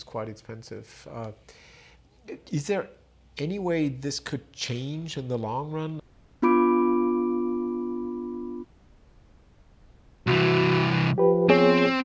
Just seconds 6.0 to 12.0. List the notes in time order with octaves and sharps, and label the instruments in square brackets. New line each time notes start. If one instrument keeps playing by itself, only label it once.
[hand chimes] B3 D4 F4 B5 D6 D7
[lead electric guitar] C2 E3 [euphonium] F#4
[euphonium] F3 [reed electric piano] G4 B4
[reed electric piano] B3 G#4 C#5 [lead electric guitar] C4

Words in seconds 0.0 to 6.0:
quite expensive. Uh, is there any way this could change in the long run?